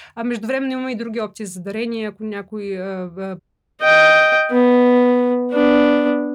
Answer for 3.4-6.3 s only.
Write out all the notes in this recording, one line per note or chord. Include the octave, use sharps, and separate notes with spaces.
D#5 G5
B3
B3 D4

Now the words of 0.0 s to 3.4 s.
А междувременно имаме и други опции за дарение, ако някой а,